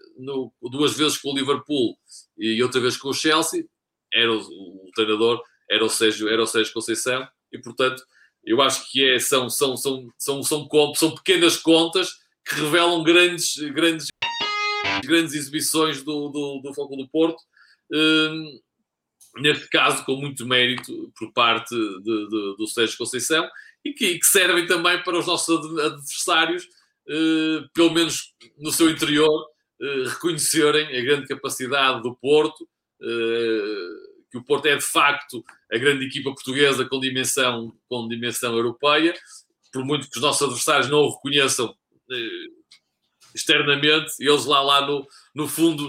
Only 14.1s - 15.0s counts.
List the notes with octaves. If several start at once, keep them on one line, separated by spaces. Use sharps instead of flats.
A#5
G#4
G2